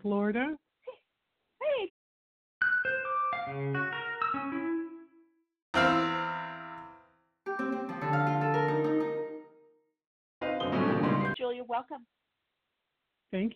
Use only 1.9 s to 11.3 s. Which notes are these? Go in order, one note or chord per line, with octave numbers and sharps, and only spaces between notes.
F#6
C5
D6
F5
C#3
F#4
A#4
E6
C#4
E4
E2 C4 F5 E6
G4
C4
C4
F3
D3
F5
F4
A4
A#4
D#4
D#4
D#4
C4 D#4 B4 D#5 F5
F#2 D3 C4 D#6 G7
A2 F#3 G3 A3 C#4 D4
A#2 D3 E3 B3 G4 A#4
C#2 G3 B3 D#4 C6
G6 C7